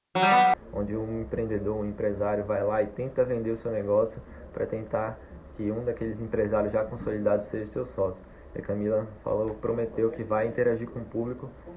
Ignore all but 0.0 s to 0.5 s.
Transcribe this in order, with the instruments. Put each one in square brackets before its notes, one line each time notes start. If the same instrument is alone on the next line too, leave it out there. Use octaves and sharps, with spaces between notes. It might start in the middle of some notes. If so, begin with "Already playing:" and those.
[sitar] F#3
G3
B3